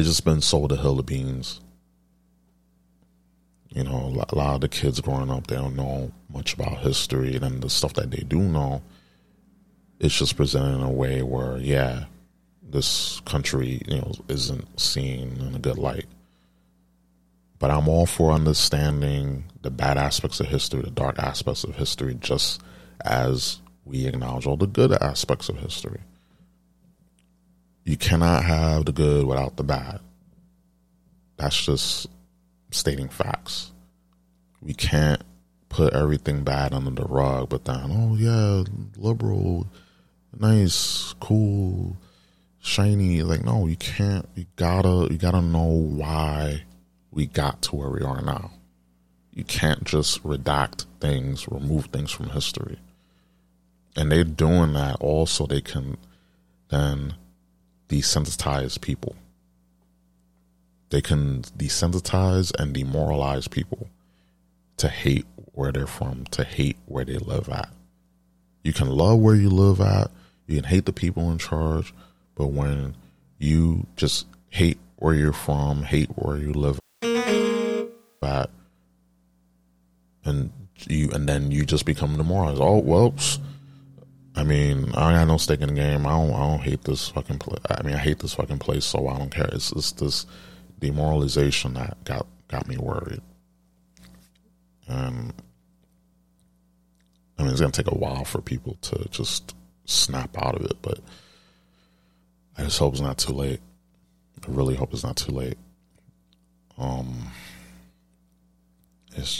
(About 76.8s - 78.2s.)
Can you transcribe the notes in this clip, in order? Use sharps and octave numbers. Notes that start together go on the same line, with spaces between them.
A#3
B3
G#3 A#3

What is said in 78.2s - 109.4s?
at and you and then you just become demoralized. Oh well I mean, I got no stake in the game. I don't. I don't hate this fucking. place. I mean, I hate this fucking place, so I don't care. It's just this demoralization that got got me worried. And I mean, it's gonna take a while for people to just snap out of it, but I just hope it's not too late. I really hope it's not too late. Um, it's